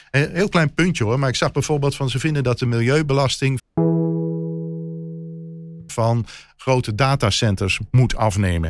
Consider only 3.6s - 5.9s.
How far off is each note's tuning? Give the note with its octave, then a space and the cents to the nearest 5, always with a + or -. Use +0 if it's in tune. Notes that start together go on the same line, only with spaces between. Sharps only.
E3 +0 G#4 +0 B4 -20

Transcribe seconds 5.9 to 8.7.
van grote datacenters moet afnemen.